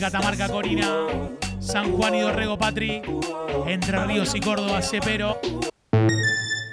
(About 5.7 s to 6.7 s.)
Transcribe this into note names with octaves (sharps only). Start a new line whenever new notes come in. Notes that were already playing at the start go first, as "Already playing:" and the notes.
A2
A#6
A6